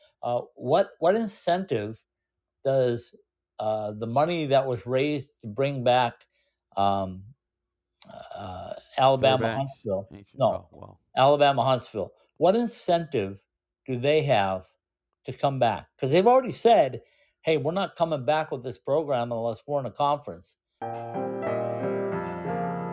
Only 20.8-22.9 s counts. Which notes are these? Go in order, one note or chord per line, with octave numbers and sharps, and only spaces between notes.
A#2 G5
G3 C4 G5
E5
A#2 D#5
G3 C4
F2
C#3 F3 A#3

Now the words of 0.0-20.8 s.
Uh, what what incentive does uh, the money that was raised to bring back um, uh, Alabama Fairbanks. Huntsville? Ancient- No, oh, well, Alabama Huntsville. What incentive do they have to come back? Because they've already said, "Hey, we're not coming back with this program unless we're in a conference."